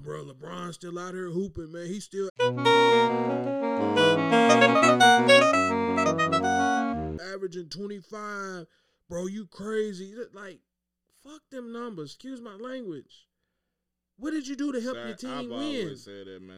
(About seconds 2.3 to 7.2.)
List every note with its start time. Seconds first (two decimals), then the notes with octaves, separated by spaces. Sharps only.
2.39 B2 B4
2.57 C#4
2.66 A#4
2.74 B2
2.92 A#3
3.09 B2
3.26 C#4
3.44 C#4
3.61 A#3
3.80 G#2
3.97 E3 B4
4.14 C#4
4.32 A#3
4.48 B2 D#5
4.61 C#5
4.67 C#4
4.75 D#5
4.82 B2 E5
4.88 D#5
5.01 A#3 F#5
5.18 B2
5.27 C#5
5.36 C#4 D#5
5.53 F#2 E5
5.70 A#3
5.87 F#2
5.98 E5
6.05 E3 D#5
6.19 D#5
6.23 F#2
6.31 E5
6.40 A#3 F#5
6.58 C#4
6.76 A#3
6.92 D#2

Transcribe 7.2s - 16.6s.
averaging 25. Bro, you crazy. Like, fuck them numbers. Excuse my language. What did you do to help your team I've win? always said that, man.